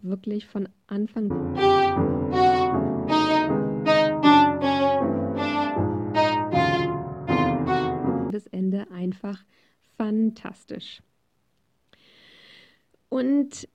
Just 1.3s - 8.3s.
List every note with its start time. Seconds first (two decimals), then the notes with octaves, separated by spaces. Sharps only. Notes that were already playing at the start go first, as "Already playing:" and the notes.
Already playing: F#1 F2 D3 F3
1.58 G4
1.96 F1 F2 D3 G3 B3
2.34 F#4
2.72 F1 E2 C#3 F#3 A3
3.10 D#4
3.48 C#2 C3 D#3 G#3 B3
3.86 D#4
4.24 F#2 C#3 F#3 D4
4.62 C#4
5.00 G2 E3 A3 C4
5.38 D4
5.76 A#1 G#2 F3 G#3
6.15 D#4
6.52 E1 D2 C#3 F#3 F4
7.29 F1 E2 C3 D#3 F4
7.67 F#4
8.04 F2 C#3 F#3 A#3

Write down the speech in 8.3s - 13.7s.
bis Ende einfach fantastisch. Und